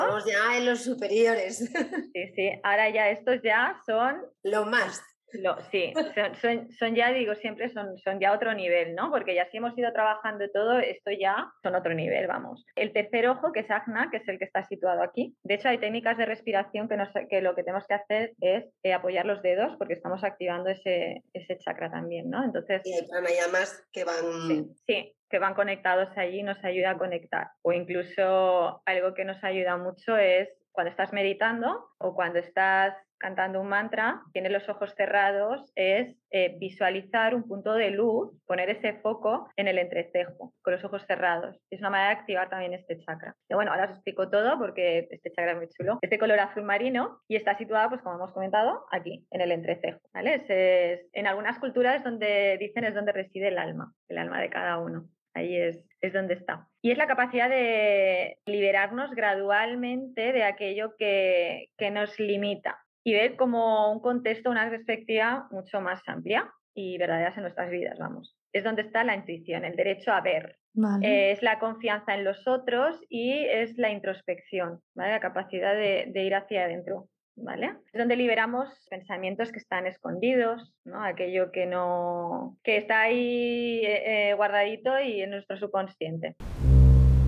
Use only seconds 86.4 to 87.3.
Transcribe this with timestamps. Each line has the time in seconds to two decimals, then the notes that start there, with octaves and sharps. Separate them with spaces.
86.59 C2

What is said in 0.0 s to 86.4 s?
Estamos ya en los superiores. Sí, sí. Ahora ya estos ya son... Lo más sí, son, ya, digo, siempre son, son ya otro nivel, ¿no? Porque ya si hemos ido trabajando todo, esto ya son otro nivel, vamos. El tercer ojo, que es Agna, que es el que está situado aquí. De hecho, hay técnicas de respiración que, que lo que tenemos que hacer es eh, apoyar los dedos porque estamos activando ese, ese chakra también, ¿no? Entonces... Y hay pranayamas que van... sí, que van conectados allí y nos ayuda a conectar. O incluso algo que nos ayuda mucho es cuando estás meditando o cuando estás cantando un mantra, tienes los ojos cerrados, es eh, visualizar un punto de luz, poner ese foco en el entrecejo, con los ojos cerrados. Es una manera de activar también este chakra. Y bueno, ahora os explico todo porque este chakra es muy chulo. Este color azul marino y está situado, pues como hemos comentado, aquí, en el entrecejo. ¿vale? Es, en algunas culturas donde dicen es donde reside el alma, el alma de cada uno. Ahí es, es donde está. Y es la capacidad de liberarnos gradualmente de aquello que, que nos limita y ver como un contexto, una perspectiva mucho más amplia y verdadera en nuestras vidas, vamos. Es donde está la intuición, el derecho a ver. es la confianza en los otros y es la introspección, ¿vale? la capacidad de, de ir hacia adentro. ¿Vale? Es donde liberamos pensamientos que están escondidos, ¿no? Aquello que no, que está ahí eh, eh, guardadito y en nuestro subconsciente.